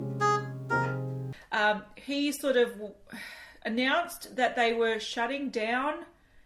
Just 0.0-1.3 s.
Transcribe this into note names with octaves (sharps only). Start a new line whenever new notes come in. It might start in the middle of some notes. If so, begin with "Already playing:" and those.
Already playing: C3 F3 G#3 C#4 G4
G#4
C3 F3 C4 D#4 G#4 A#4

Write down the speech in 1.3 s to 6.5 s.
um, he sort of w- announced that they were shutting down